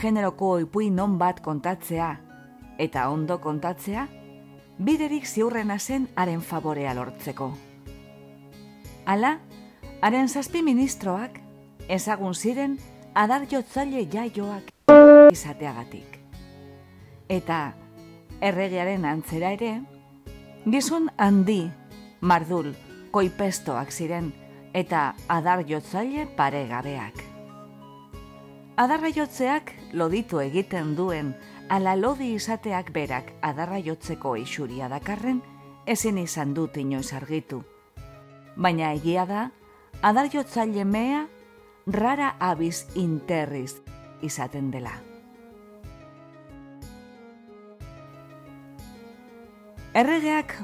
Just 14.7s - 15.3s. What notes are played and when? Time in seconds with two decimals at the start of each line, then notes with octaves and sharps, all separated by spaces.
14.89 D4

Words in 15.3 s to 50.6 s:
izateagatik. Eta, erregearen antzera ere, gizon handi, mardul, koipestoak ziren, eta adar jotzaile paregabeak. Adarra jotzeak loditu egiten duen, ala lodi izateak berak adarra jotzeko isuria dakarren, ezin izan dut inoiz argitu. Baina egia da, adar jotzaile mea, rara abiz interriz izaten dela. Erregeak